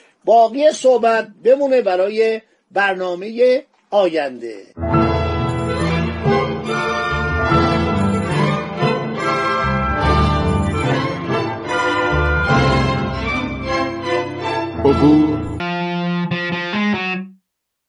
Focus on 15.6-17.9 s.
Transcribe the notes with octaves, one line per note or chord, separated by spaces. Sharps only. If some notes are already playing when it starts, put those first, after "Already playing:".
Already playing: F3
F3
F3
G#3
F#3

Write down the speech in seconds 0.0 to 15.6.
باقی صحبت بمونه برای برنامه آینده. عبور